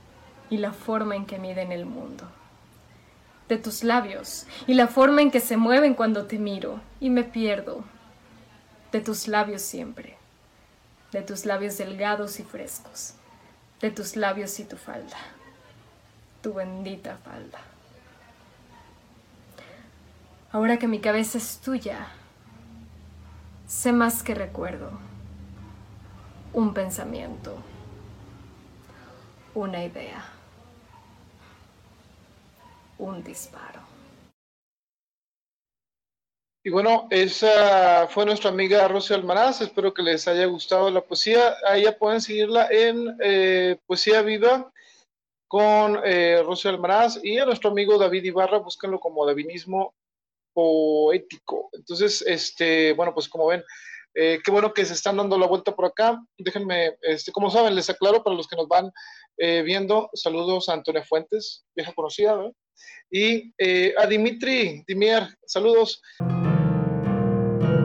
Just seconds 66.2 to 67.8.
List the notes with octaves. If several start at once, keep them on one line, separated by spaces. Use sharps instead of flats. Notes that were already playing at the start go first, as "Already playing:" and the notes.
Already playing: F#1 E2 C3 F3
G#4
D#2 D#3 G3 A4
A#1 A#2 G3
C#3 E3 G#3 A#4